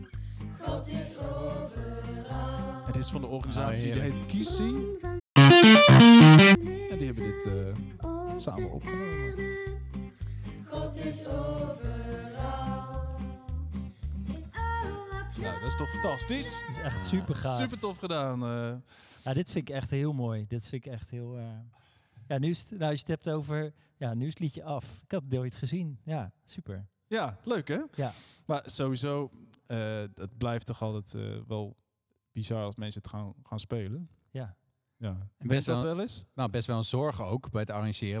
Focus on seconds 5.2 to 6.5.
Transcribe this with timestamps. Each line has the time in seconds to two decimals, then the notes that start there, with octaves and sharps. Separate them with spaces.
5.37 C#3
5.50 F4
5.64 A3
5.75 D5
5.88 C2
6.00 A#3
6.20 D#3
6.39 G3